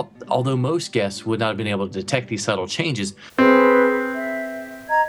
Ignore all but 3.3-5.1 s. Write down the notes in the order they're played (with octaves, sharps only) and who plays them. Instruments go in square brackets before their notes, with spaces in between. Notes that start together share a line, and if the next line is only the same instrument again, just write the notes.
[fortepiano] C4 [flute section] G#4 B4
[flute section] E5
D#5 A#5 G#6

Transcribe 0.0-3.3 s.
although most guests would not have been able to detect these subtle changes